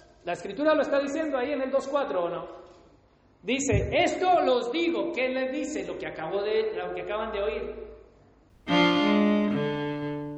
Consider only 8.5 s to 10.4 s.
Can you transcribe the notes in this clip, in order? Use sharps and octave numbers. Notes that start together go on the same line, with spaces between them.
F3 D4 F4
G#3
D3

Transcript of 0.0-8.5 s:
La escritura lo está diciendo ahí en el 2.4 o no. Dice, esto los digo. ¿Qué les dice? Lo que, acabo de, lo que acaban de oír.